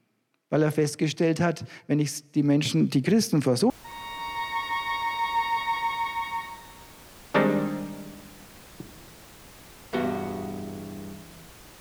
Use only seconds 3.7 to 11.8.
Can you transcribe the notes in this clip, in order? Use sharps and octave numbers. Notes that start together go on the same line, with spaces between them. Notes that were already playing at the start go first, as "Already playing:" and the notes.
A#5 C#6
D#3 G3 G#3 C4 D4 D#4
E2 G2 B2 F#4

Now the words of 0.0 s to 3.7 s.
Weil er festgestellt hat, wenn ich die Menschen, die Christen vor so